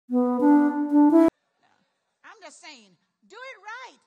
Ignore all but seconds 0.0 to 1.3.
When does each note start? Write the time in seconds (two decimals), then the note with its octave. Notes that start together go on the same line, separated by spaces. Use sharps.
0.10 B3
0.41 D4
0.91 D4
1.11 E4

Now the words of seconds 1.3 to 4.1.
I'm just saying, Do it right.